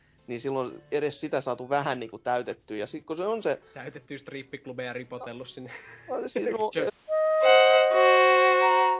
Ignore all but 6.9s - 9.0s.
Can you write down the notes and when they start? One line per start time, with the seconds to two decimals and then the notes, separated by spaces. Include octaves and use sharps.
7.09 D#5
7.43 C5 F#5
7.94 F#4 C5
8.62 A#5